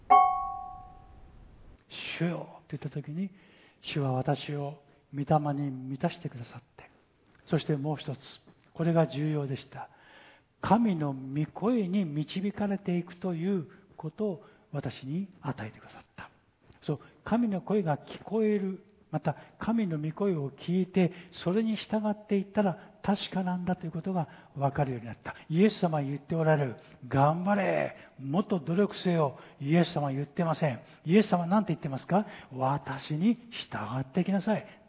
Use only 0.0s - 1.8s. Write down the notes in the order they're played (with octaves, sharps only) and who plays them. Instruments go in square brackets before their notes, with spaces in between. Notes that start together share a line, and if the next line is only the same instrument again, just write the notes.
[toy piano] F#5 G5 C#6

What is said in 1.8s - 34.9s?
主よって言った時に、主は私を御霊に満たしてくださって、そしてもう一つ、これが重要でした。神の御声に導かれていくということを私に与えてくださった。そう、神の声が聞こえる。また、神の御声を聞いて、それに従っていったら確かなんだということが分かるようになった。イエス様は言っておられる。頑張れもっと努力せよイエス様は言ってません。イエス様は何て言ってますか？私に従ってきなさい。